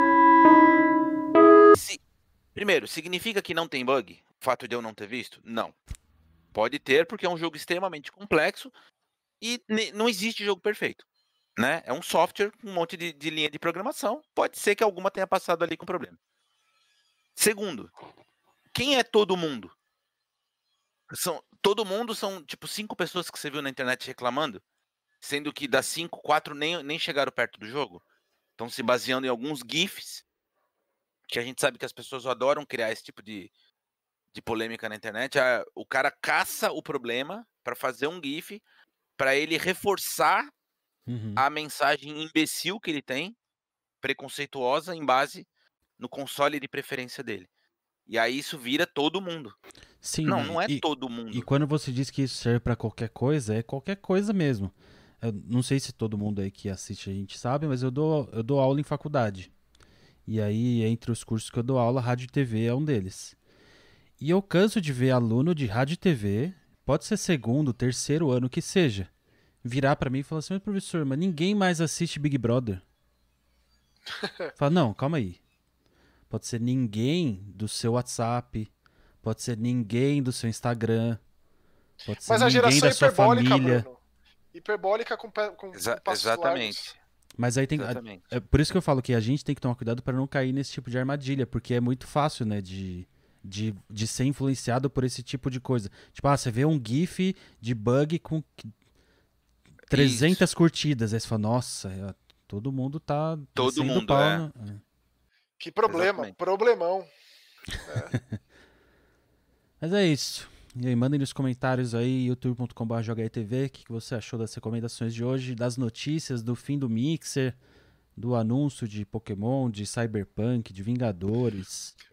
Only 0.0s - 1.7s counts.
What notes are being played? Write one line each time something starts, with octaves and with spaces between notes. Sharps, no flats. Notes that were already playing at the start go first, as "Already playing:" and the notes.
Already playing: C#4 E4
D#4
E4 G#4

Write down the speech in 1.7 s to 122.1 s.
se- Primeiro, significa que não tem bug? Fato de eu não ter visto? Não. Pode ter, porque é um jogo extremamente complexo e não existe jogo perfeito. Né? É um software com um monte de, de linha de programação. Pode ser que alguma tenha passado ali com problema. Segundo, quem é todo mundo? São, todo mundo são tipo cinco pessoas que você viu na internet reclamando, sendo que das cinco, quatro nem, nem chegaram perto do jogo. Estão se baseando em alguns GIFs que a gente sabe que as pessoas adoram criar esse tipo de, de polêmica na internet. Ah, O cara caça o problema para fazer um GIF para ele reforçar Uhum. a mensagem imbecil que ele tem, preconceituosa, em base no console de preferência dele. E aí isso vira todo mundo. Sim, não, não é e, todo mundo. E quando você diz que isso serve pra qualquer coisa, é qualquer coisa mesmo. Eu não sei se todo mundo aí que assiste a gente sabe, mas eu dou, eu dou aula em faculdade. E aí, entre os cursos que eu dou aula, rádio e TV é um deles. E eu canso de ver aluno de rádio e TV, pode ser segundo, terceiro ano que seja, virar pra mim e falar assim: "Mas professor, mas ninguém mais assiste Big Brother". Fala: "Não, calma aí. Pode ser ninguém do seu WhatsApp, pode ser ninguém do seu Instagram, pode ser Mas a ninguém geração da sua hiperbólica, família. Bruno. Hiperbólica com, com, Exa- exatamente. largos. Mas aí tem. exatamente. É por isso que eu falo que a gente tem que tomar cuidado para não cair nesse tipo de armadilha, porque é muito fácil, né, de, de, de ser influenciado por esse tipo de coisa. Tipo, ah, você vê um GIF de bug com que- 300 curtidas, aí você fala, nossa, é, todo mundo tá. Todo mundo, pau é. no- é. Que problema, Exatamente. problemão. Mas é isso. E aí, mandem nos comentários aí, youtube.com.br o que, que você achou das recomendações de hoje, das notícias do fim do Mixer, do anúncio de Pokémon, de Cyberpunk, de Vingadores.